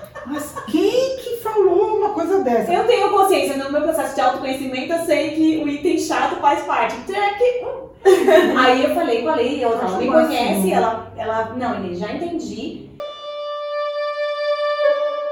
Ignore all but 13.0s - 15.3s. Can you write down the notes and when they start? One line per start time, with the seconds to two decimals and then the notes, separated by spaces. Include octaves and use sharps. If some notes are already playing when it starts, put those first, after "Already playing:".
Already playing: D5
14.84 C#5
14.89 D5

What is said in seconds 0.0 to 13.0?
Mas quem que falou uma coisa dessa? Eu tenho consciência, no meu processo de autoconhecimento, eu sei que o item chato faz parte. aí eu falei com a Lei, ela me conhece, ela, ela, não, já entendi.